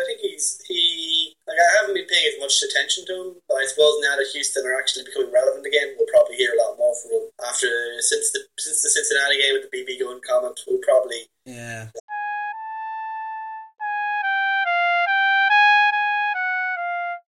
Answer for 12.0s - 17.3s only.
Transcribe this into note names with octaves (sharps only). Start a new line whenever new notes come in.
G#5
A5
G#5
G5
F5
G5
G#5
G#5
F#5
F5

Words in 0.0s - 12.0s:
I think he's he like I haven't been paying as much attention to him, but I suppose now that Houston are actually becoming relevant again, we'll probably hear a lot more from him after since the since the Cincinnati game with the BB gun comment. We'll probably Yeah.